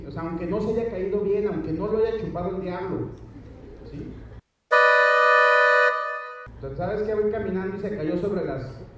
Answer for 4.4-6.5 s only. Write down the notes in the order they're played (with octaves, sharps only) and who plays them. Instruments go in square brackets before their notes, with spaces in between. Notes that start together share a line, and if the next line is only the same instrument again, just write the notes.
[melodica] B4 D5 D#5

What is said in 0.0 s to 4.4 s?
O sea, aunque no se haya caído bien, aunque no lo haya chupado el diablo. ¿sí?